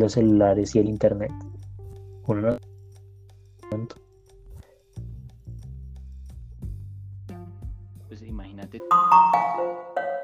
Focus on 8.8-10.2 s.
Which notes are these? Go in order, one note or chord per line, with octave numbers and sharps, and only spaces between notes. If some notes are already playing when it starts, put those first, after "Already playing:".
Already playing: F4 C5
C6 D#6
A#5 C#6
F5 G#5
F4 C5
C#5 F5